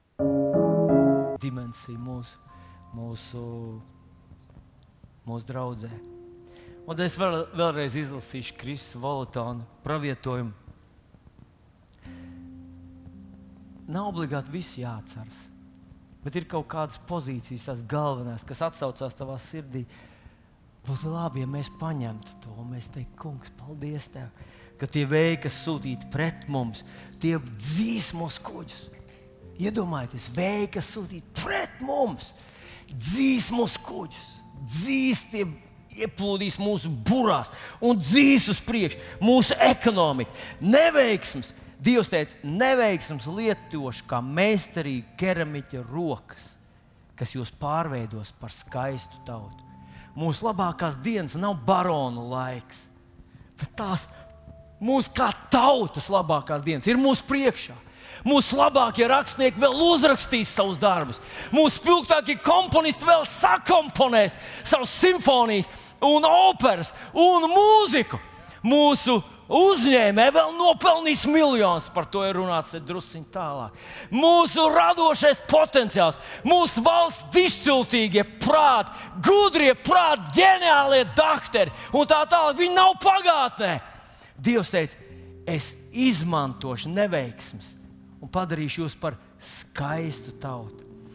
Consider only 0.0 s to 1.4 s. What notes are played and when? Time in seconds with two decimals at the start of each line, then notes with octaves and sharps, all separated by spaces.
0.19 C#3 D5
0.53 E3 G#3 D5
0.89 C#3 E5